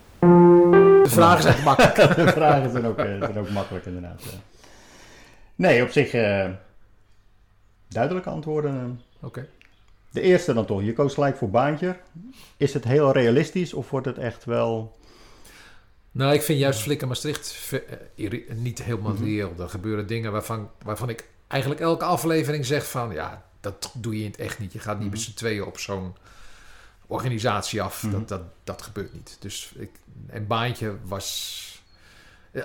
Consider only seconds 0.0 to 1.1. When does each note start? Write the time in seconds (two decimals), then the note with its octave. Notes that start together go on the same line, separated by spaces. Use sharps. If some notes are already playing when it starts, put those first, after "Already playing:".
0.22 F3
0.73 G4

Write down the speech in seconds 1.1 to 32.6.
De vragen zijn makkelijk. de vragen zijn ook, eh, zijn ook makkelijk inderdaad. Nee, op zich uh, duidelijke antwoorden. Oké. De eerste dan toch. Je koos gelijk voor baantje. Is het heel realistisch of wordt het echt wel nou, ik vind juist Flikker Maastricht niet helemaal mhm. reëel. Er gebeuren dingen waarvan, waarvan ik eigenlijk elke aflevering zeg van... ja, dat doe je in het echt niet. Je gaat niet mm met z'n tweeën op zo'n organisatie af. dat, mhm. dat, dat gebeurt niet. Dus ik, een baantje was... Eh,